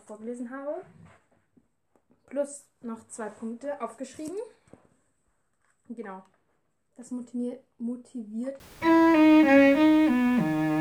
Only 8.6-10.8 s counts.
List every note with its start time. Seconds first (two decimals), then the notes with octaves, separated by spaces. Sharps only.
8.83 E4
9.14 D#4
9.46 C#4
9.77 D#4
10.09 B3
10.39 D#3